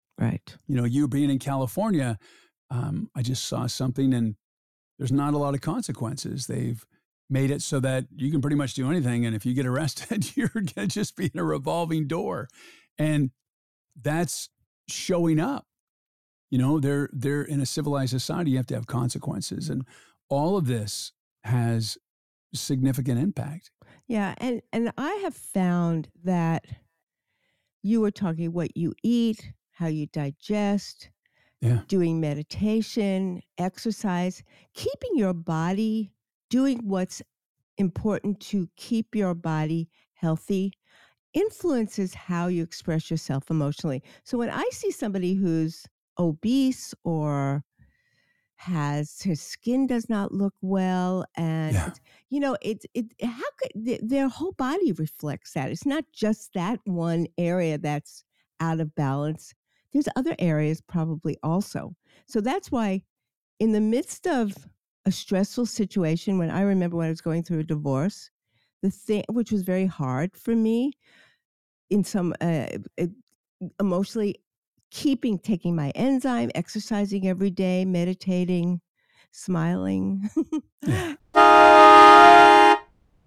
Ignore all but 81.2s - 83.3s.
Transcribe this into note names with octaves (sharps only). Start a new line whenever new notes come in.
D#4 F4 G#4 D#5 F5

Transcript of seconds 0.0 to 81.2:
Right. you know you being in california um, i just saw something and there's not a lot of consequences. They've made it so that you can pretty much do anything and if you get arrested you're going to just be in a revolving door. And that's showing up. You know they're they're in a civilized society you have to have consequences. And all of this has significant impact Yeah, and and I have found that you were talking what you eat, how you digest, Yeah. doing meditation, exercise, keeping your body doing what's important to keep your body healthy influences how you express yourself emotionally. So when I see somebody who's obese or has his skin does not look well and Yeah. you know it it how could th- their whole body reflects that. It's not just that one area that's out of balance. There's other areas probably also. So that's why in the midst of a stressful situation when i remember when i was going through a divorce the thing which was very hard for me in some uh, emotionally keeping taking my enzyme exercising every day meditating smiling Yeah.